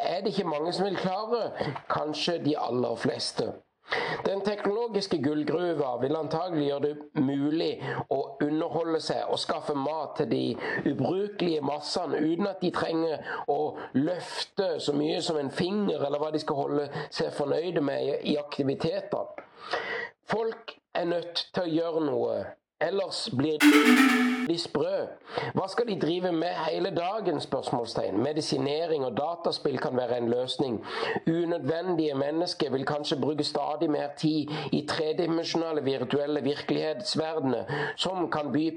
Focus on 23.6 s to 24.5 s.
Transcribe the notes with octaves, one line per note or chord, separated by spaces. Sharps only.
D4
A4
B3
C4
B3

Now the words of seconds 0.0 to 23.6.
er det ikke mange som vil klare, kanskje de aller fleste. Den teknologiske gullgruva vil antagelig gjøre det mulig å underholde seg og skaffe mat til de ubrukelige massene uten at de trenger å løfte så mye som en finger, eller hva de skal holde seg fornøyde med i aktiviteter. Folk er nødt til å gjøre noe Ellers blir